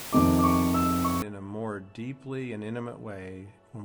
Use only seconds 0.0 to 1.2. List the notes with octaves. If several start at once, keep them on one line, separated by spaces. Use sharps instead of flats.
F2 C3 D#3 D6
D6
C#6
E6
C#6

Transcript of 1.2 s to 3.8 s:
in a more deeply and intimate way when